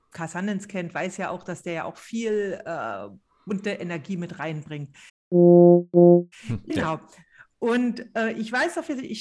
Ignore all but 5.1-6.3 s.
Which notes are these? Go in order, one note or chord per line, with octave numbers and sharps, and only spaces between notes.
F3
F3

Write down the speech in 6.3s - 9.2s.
Hm, genau. Und äh, ich weiß noch, ich